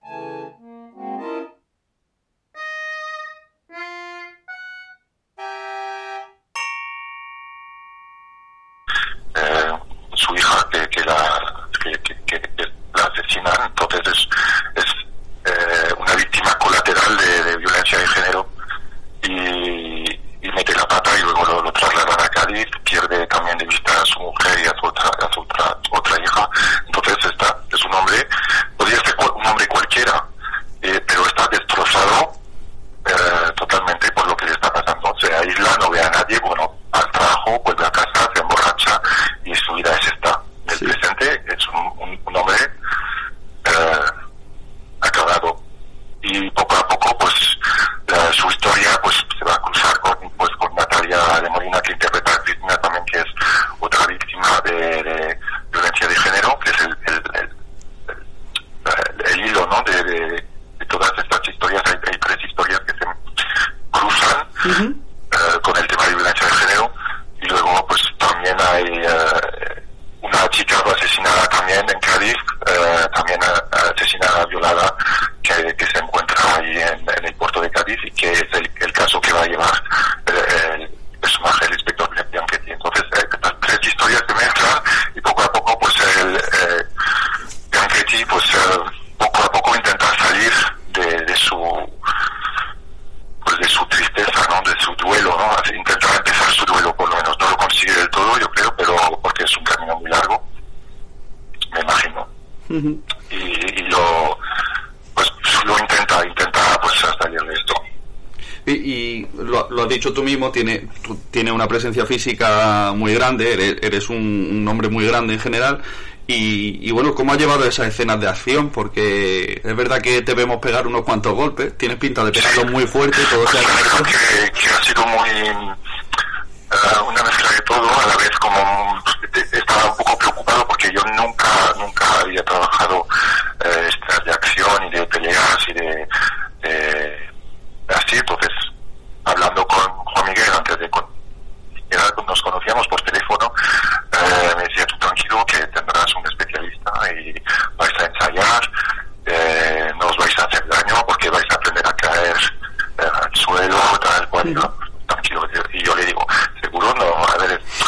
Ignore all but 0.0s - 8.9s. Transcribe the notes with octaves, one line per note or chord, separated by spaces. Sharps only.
C#3 E3 A3 G#5 A5
A#3
G#3 A#3 C4 F#4
C#4 E4 F4 A#4 D#5 A5
D#5
F4
F#5
G4 E5 G5 G#5 A#5
A#5 C#6 A#6 C#7 D7 F7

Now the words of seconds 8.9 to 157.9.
eh, su hija que, que la que, que, que entonces es, es eh, una víctima colateral de, de violencia de género y, y mete la pata y luego lo, lo trasladan a Cádiz, pierde también de vista a su mujer y a su otra, a su otra, otra hija. Entonces está, es un hombre, podría ser cual- un hombre cualquiera, eh, pero está destrozado eh, totalmente por lo que le está pasando. Se aísla, no ve a nadie, bueno, al trabajo, vuelve a casa, se emborracha y su vida es esta. El Sí. presente es un, un, un hombre eh, acabado y poco a poco pues la- su historia pues se va a cruzar con pues con Natalia de Molina que interpreta a Cristina también que es otra víctima de, de violencia de género que es el, el, el, el- el hilo ¿no? de, de- de todas estas historias hay, hay tres historias que se cruzan eh, con el tema de violencia de género y luego pues también hay eh, una chica asesinada también en Cádiz, eh, también eh, asesinada, violada, que, que se encuentra ahí en, en el puerto de Cádiz y que es el, el caso que va a llevar eh, el personaje del inspector Bianchetti. Entonces eh, estas tres historias se mezclan y poco a poco pues el eh, Bianchetti pues eh, poco a poco intenta salir de, de su pues de su tristeza, ¿no? De su duelo, ¿no? Así, Intentar empezar su duelo, por lo menos. No lo consigue del todo, yo creo, pero porque es un camino muy largo, me imagino. Ujú. Y, y lo, pues lo intenta, intenta, pues salir de esto. Y, y lo, lo has dicho tú mismo, tiene, tú- tiene una presencia física muy grande, eres, eres un, un hombre muy grande en general. Y, y bueno, ¿cómo has llevado esas escenas de acción? Porque es verdad que te vemos pegar unos cuantos golpes, tienes pinta de pegarlos muy fuerte, todo se Pues ha yo creo que, que ha sido muy eh, una mezcla de todo, a la vez como eh, estaba un poco preocupado porque yo nunca, nunca había trabajado eh, de acción y de peleas y de, de- así, entonces hablando con Juan Miguel antes de con, siquiera nos conocíamos por teléfono, eh, me decía tú tranquilo que tendrás un especialista y vais a ensayar, eh, no os vais a hacer daño porque vais a aprender a caer eh, al suelo, tal cual, y yo, tranquilo, y yo le digo, seguro no, a ver,